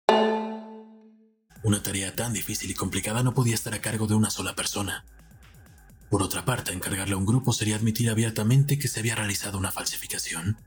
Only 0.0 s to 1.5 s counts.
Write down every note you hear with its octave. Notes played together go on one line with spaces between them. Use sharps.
A3